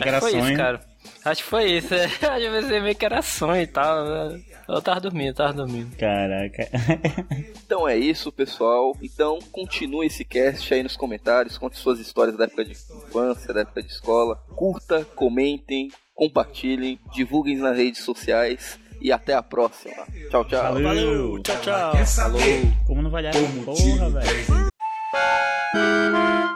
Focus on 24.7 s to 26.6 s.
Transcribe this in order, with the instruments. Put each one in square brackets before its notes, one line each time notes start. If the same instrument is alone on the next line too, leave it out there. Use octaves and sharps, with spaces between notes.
[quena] A5
[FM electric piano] C#5 [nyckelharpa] F5 F#5 [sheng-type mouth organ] G#5
[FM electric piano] G#3 G#4 [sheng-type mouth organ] E4 G6 [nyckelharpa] G4 F#5 [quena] F6
[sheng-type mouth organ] E4 F4 [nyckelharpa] C6